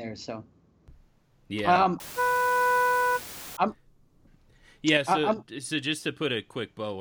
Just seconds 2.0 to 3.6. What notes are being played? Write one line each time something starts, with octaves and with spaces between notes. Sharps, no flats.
B4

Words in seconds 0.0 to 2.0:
there. So yeah, um,